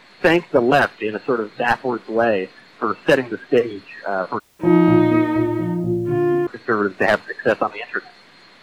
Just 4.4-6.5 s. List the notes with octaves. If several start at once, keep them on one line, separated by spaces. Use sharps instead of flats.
F3 D#4
A#2
A#3
A#2
F3
A#2
D3 F4
C4